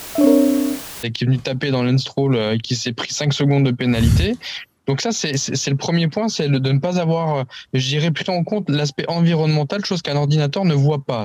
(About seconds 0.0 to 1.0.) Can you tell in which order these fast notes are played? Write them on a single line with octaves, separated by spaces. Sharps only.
E5 D4 C#5 C4 A#4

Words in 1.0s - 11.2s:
et qui est venu taper dans l'Enstroll euh, et qui s'est pris 5 secondes de pénalité. Donc ça, c'est le premier point, c'est de ne pas avoir, euh, je dirais plutôt en compte l'aspect environnemental, chose qu'un ordinateur ne voit pas.